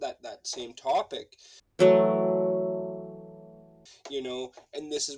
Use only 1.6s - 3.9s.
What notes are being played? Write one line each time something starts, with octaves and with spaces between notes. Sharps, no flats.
E3 F#3 A3